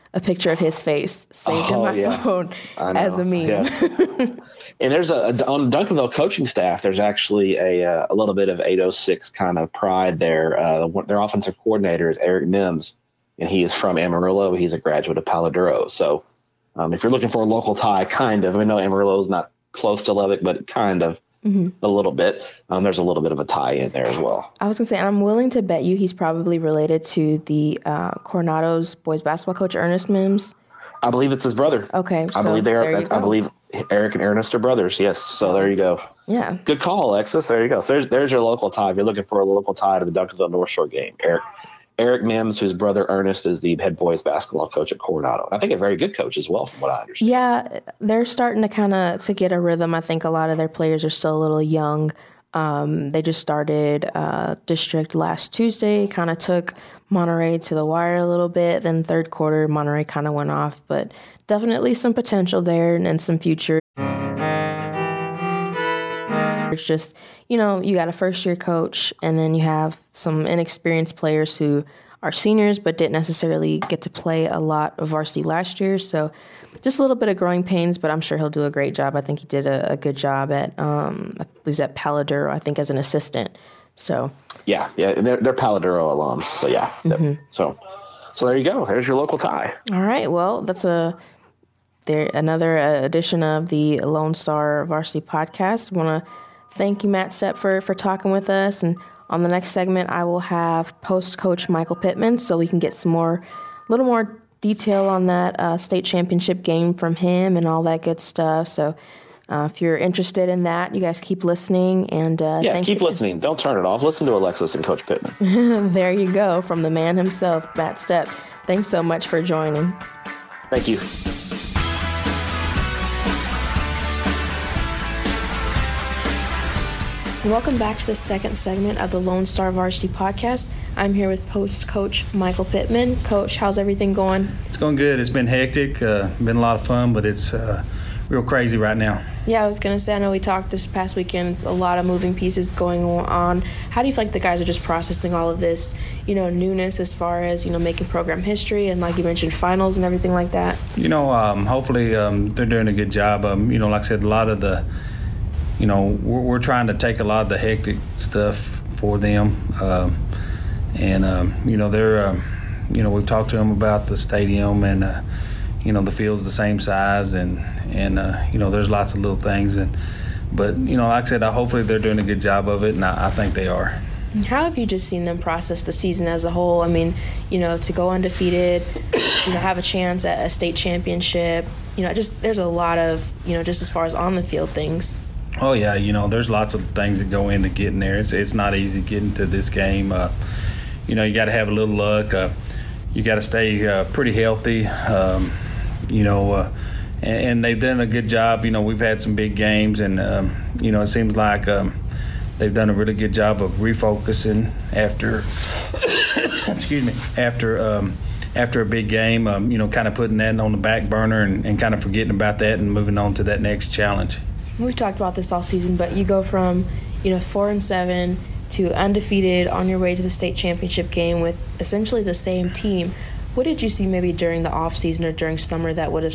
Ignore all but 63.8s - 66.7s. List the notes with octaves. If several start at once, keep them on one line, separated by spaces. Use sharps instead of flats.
F2 G#2 C#3
G#2 D#3
E3 G4
F3 G4
E4 A4 B4
D#3 G#3 A#3